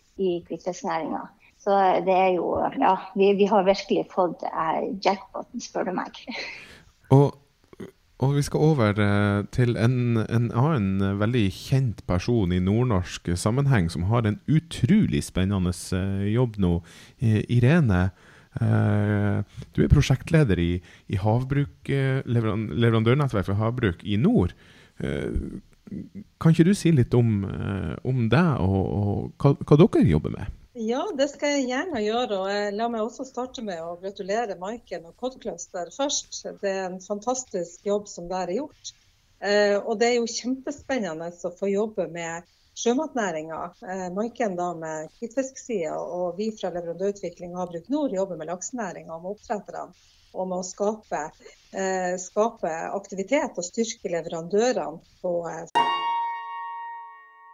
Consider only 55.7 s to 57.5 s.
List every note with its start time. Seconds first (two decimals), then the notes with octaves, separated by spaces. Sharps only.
55.75 A#5 C#6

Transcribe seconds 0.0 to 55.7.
i hvitfisknæringa. Så det er jo Ja, vi, vi har virkelig fått eh, jackpoten, spør du meg. Og, og vi skal over eh, til en, en annen eh, veldig kjent person i nordnorsk sammenheng, som har en utrolig spennende eh, jobb nå. Irene, du er prosjektleder i, i havbruk, leverandørnettverk for havbruk i nord. Kan ikke du si litt om, om deg og, og hva, hva dere jobber med? Ja, det skal jeg gjerne gjøre. og La meg også starte med å gratulere Maiken og Codcluster først. Det er en fantastisk jobb som der er gjort. Eh, og det er jo kjempespennende å få jobbe med sjømatnæringa. Eh, Maiken da med hvitfisksida, og vi fra leverandørutvikling Havbruk Nord jobber med laksenæringa og med oppdretterne. med å skape, eh, skape aktivitet og styrke leverandørene på,